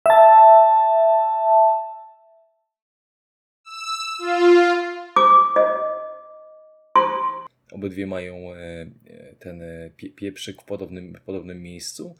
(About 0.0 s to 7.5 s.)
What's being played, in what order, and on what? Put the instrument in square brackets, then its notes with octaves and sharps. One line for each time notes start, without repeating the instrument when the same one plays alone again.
[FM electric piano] E5 A5
[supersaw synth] E6
F4
[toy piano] D6
D#5
C6